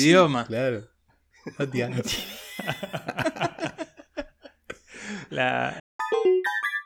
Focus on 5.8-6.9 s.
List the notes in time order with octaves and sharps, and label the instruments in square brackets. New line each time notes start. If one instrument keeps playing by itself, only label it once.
[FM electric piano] A5 B5 D#6 A6
A4 A#4 G5 C6
F#4
G#5 B5 G6 A6 A#6
D6 G#6 A6 B6